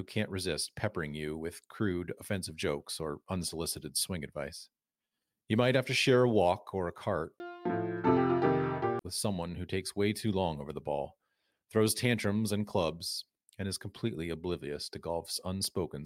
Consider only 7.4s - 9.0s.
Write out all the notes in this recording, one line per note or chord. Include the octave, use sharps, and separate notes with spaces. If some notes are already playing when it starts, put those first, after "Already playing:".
Already playing: F4
A2 F3
F2 C3 F3 A4
G4
F4
F2 C3 D#3 G4
A#2 G4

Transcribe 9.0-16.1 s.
with someone who takes way too long over the ball, throws tantrums and clubs, and is completely oblivious to golf's unspoken